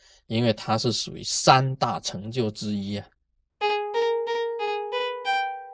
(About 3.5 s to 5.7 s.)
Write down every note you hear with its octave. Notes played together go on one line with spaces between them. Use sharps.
G#4
A#4
A#4
G#4
B4
G5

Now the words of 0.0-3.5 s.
因为它是属于三大成就之一啊。